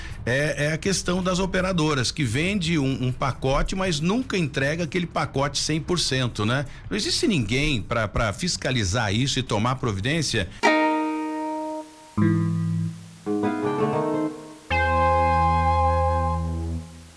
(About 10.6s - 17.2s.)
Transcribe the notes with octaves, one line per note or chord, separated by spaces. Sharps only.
D#4 G4 A#4
G#2 E3
G#2
B3 E4 B4 F5
C#3 D4 G5
D3 A3 A4
D#3 D#4
C5
E2 C5 G#5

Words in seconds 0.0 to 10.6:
é, é a questão das operadoras que vende um, um, pacote, mas nunca entrega aquele pacote 100%, né? Não existe ninguém para fiscalizar isso e tomar providência.